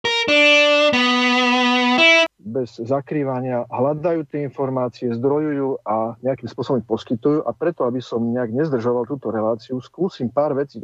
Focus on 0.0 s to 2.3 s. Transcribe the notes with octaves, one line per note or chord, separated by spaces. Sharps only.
A#4
D4
B3
E4